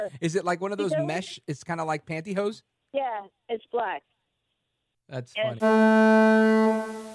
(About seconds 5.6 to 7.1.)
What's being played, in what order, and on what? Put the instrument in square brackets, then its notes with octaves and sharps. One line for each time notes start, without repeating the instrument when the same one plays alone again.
[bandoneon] A3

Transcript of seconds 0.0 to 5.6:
Is it like one of those Because- mesh? It's kind of like pantyhose? Yeah, it's black. That's and funny.